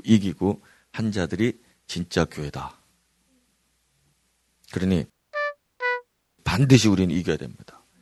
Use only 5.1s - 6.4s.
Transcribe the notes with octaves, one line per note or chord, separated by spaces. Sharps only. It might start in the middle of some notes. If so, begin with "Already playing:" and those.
D5
B4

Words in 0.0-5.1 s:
이기고 한 자들이 진짜 교회다. 그러니